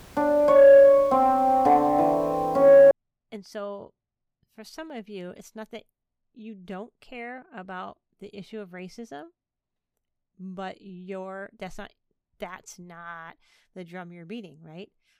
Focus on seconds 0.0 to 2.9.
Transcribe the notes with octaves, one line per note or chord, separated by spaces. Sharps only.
D4
C#5
C4
D3
E3
C#4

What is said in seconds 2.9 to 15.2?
And so for some of you, it's not that you don't care about the issue of racism, but you're that's not that's not the drum you're beating, right?